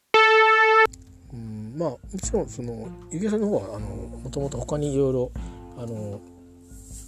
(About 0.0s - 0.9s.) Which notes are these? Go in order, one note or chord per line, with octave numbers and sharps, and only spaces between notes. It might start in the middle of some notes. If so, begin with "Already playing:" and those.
A4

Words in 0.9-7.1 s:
うんまあもちろんそのゆげさんの方はあのもともと他にいろいろあの